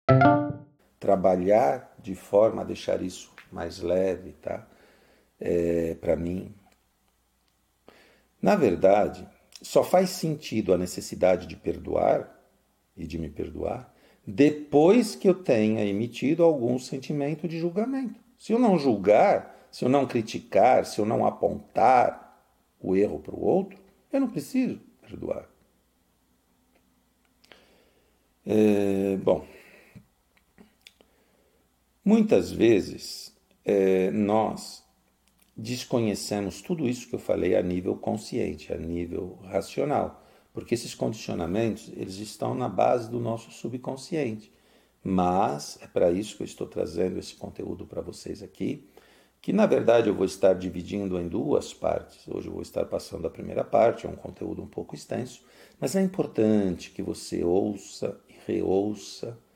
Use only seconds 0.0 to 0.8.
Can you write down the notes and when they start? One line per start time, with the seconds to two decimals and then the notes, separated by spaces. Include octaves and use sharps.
0.09 C3 E5
0.21 D4 F5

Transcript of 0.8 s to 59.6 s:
trabalhar de forma a deixar isso mais leve, tá? É, para mim. Na verdade, só faz sentido a necessidade de perdoar e de me perdoar depois que eu tenha emitido algum sentimento de julgamento. Se eu não julgar, se eu não criticar, se eu não apontar o erro para o outro, eu não preciso perdoar. É, bom, muitas vezes é, nós desconhecemos tudo isso que eu falei a nível consciente, a nível racional porque esses condicionamentos eles estão na base do nosso subconsciente. Mas é para isso que eu estou trazendo esse conteúdo para vocês aqui, que na verdade eu vou estar dividindo em duas partes. Hoje eu vou estar passando a primeira parte, é um conteúdo um pouco extenso, mas é importante que você ouça e reouça